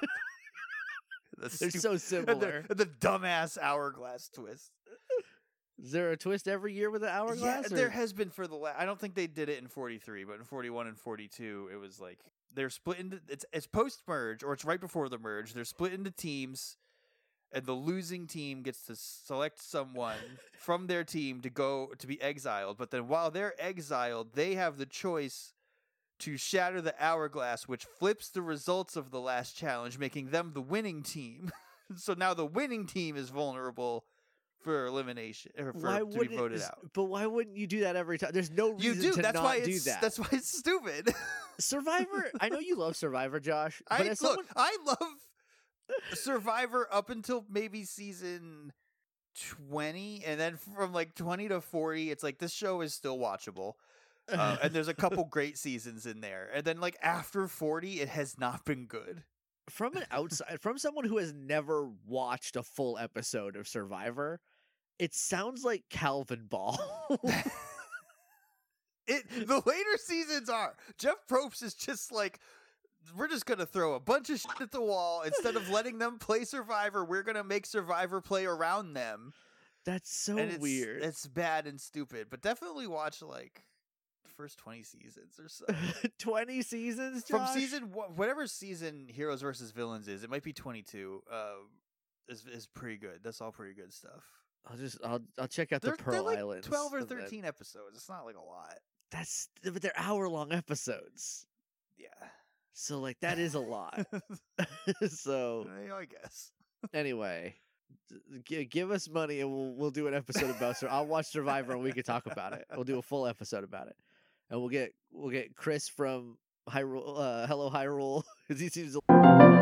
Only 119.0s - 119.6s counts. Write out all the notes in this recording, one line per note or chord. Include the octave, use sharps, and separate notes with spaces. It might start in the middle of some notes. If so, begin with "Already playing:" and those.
F3 B3 G5
C3 F5
F3 B3 D5